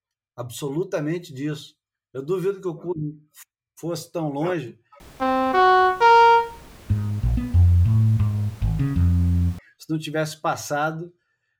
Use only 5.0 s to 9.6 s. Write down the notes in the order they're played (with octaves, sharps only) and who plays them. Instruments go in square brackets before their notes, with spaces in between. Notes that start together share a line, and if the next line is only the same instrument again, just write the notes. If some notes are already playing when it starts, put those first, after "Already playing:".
[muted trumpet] C4
F#4
A#4
[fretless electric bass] G#2
A#1
B3
F2
A2
G#2
G#1
C#3
F2